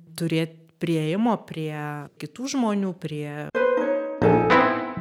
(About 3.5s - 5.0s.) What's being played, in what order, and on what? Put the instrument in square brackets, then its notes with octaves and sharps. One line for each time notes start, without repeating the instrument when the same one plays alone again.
[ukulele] B4 C5
D#4 C#5
[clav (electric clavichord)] A#1 [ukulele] D#4 A4 G#5
[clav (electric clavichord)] B3 C4 E4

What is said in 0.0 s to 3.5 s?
turėti prieimo prie kitų žmonių, prie